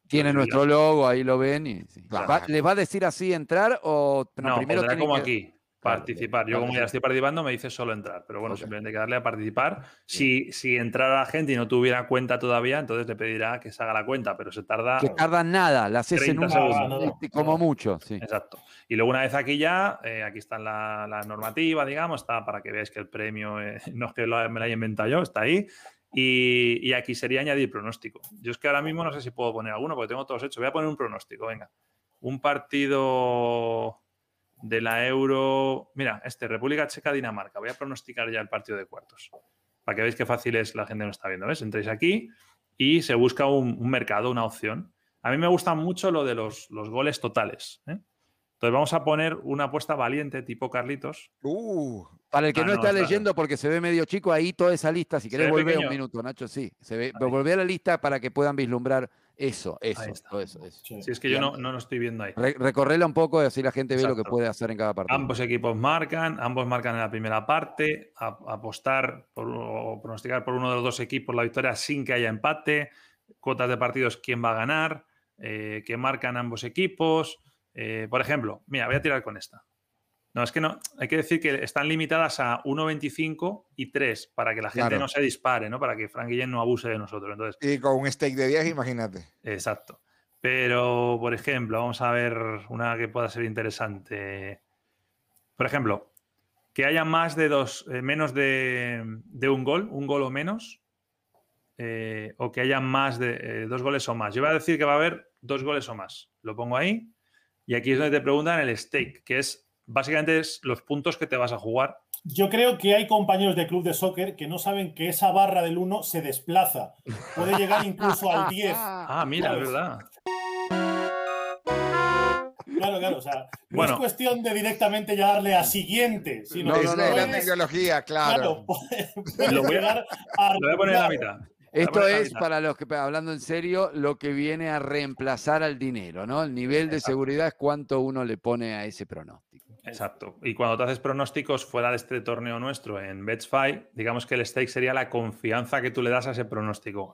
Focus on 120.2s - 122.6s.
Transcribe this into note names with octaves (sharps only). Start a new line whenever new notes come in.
F#4 A#5
F#3 E4 F#4 C#5 F5 F6
D#6
C#2 D#4 E4 F#4 B4 E5
F4 F6
C4